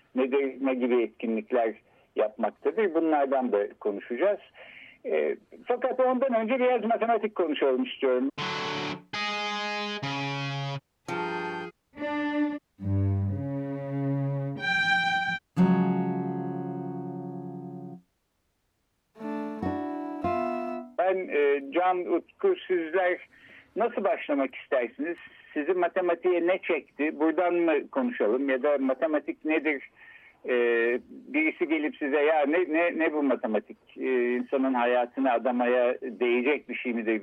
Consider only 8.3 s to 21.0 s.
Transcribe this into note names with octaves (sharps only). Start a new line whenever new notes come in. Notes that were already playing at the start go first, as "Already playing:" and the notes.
D3 F#3
G#4 D#5
C#3
G2 F3 G#4 G5 A5 A#5 C#6 G6
D4
G2
C#3
G5
C#3 F3 F#3 G#3
A3 D4
D4 E4 F#4
B3 F4 E5